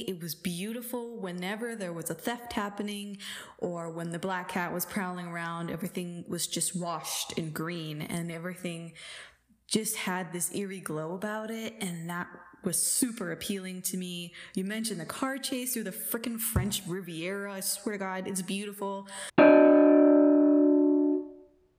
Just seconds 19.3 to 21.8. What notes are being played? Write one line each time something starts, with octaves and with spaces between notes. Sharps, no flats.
D4 F#4 D5 D#5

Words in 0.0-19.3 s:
It was beautiful whenever there was a theft happening or when the black cat was prowling around, everything was just washed in green and everything just had this eerie glow about it and that was super appealing to me. You mentioned the car chase through the frickin' French Riviera. I swear to God, it's beautiful.